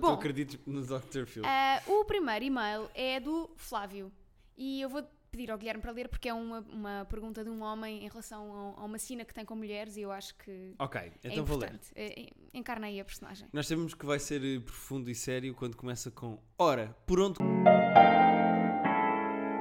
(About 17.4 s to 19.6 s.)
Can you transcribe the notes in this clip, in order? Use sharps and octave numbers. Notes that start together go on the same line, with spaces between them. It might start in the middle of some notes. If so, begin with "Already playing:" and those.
Already playing: C#3 F#3 A3
D#5 F5
F3 A3 C4 D#4 F5 G5
G#3 C#4 E4 A4